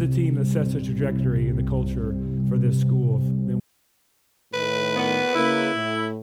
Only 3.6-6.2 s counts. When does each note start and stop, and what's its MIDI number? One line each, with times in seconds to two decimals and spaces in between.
4.54 5.21 45
4.54 5.21 51
4.54 5.72 71
4.96 5.32 46
4.96 5.32 59
5.35 5.69 49
5.35 5.69 58
5.35 6.06 64
5.75 6.20 45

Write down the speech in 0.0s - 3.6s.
the team that sets the trajectory and the culture for this school, then